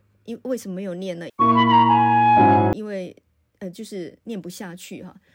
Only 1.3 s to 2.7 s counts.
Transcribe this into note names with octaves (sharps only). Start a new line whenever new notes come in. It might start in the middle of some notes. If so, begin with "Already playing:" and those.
A#2 A#3 E4 C#6
B5
B5
A#5
G#5
G#2 F#3 C#4 E4